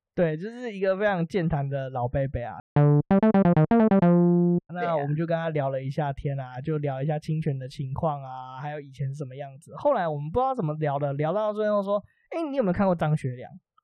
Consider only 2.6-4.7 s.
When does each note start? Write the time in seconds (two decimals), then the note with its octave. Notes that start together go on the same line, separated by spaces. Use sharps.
2.76 D3
3.11 G3
3.23 A3
3.34 G3
3.45 F3
3.56 D#3
3.71 A#3
3.80 A3
3.91 G3
4.02 F3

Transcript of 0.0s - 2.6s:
对，就是一个非常健谈的老贝贝啊。